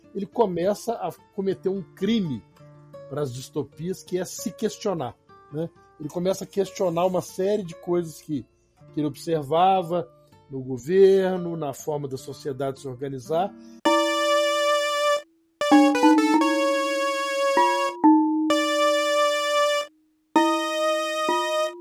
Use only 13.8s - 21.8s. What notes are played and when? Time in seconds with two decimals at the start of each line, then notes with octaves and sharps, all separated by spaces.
13.85 E4 D5
15.61 D5
15.72 D4 C#5
15.95 B4
16.03 D#4
16.18 A4
16.34 E4
16.41 C#5
17.57 F4
18.04 D#4
18.50 D5
20.36 E4 D#5
21.29 F4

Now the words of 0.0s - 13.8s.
ele começa a cometer um crime para as distopias que é se questionar, né? Ele começa a questionar uma série de coisas que, que ele observava no governo, na forma da sociedade se organizar,